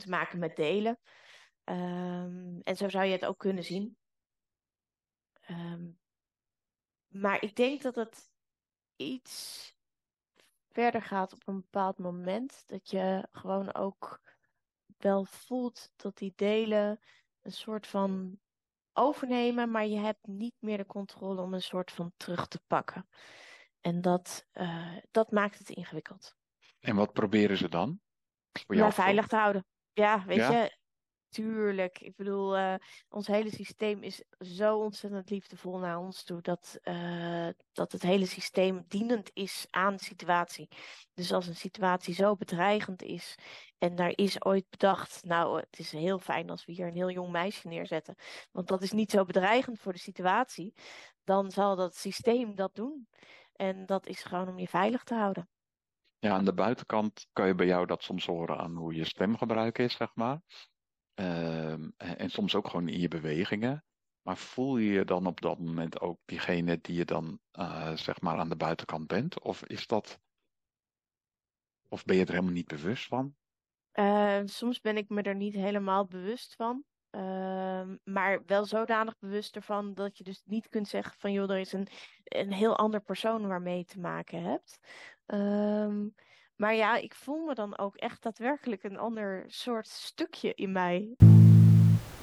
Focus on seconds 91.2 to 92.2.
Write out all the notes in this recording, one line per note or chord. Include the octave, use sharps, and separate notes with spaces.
A2 E3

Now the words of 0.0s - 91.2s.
te maken met delen. Um, en zo zou je het ook kunnen zien. Um, maar ik denk dat het iets verder gaat op een bepaald moment. Dat je gewoon ook wel voelt dat die delen een soort van overnemen, maar je hebt niet meer de controle om een soort van terug te pakken. En dat, uh, dat maakt het ingewikkeld. En wat proberen ze dan? Ja, veilig te houden. Ja, weet ja? je, Tuurlijk. Ik bedoel, uh, ons hele systeem is zo ontzettend liefdevol naar ons toe dat, uh, dat het hele systeem dienend is aan de situatie. Dus als een situatie zo bedreigend is en daar is ooit bedacht, nou, het is heel fijn als we hier een heel jong meisje neerzetten, want dat is niet zo bedreigend voor de situatie, dan zal dat systeem dat doen. En dat is gewoon om je veilig te houden. Ja, aan de buitenkant kan je bij jou dat soms horen aan hoe je stemgebruik is, zeg maar. Uh, en soms ook gewoon in je bewegingen. Maar voel je je dan op dat moment ook diegene die je dan uh, zeg maar aan de buitenkant bent? Of is dat. Of ben je er helemaal niet bewust van? Uh, soms ben ik me er niet helemaal bewust van. Ehm, maar wel zodanig bewust ervan dat je dus niet kunt zeggen van joh, er is een, een heel ander persoon waarmee je te maken hebt. Ehm, maar ja, ik voel me dan ook echt daadwerkelijk een ander soort stukje in mij.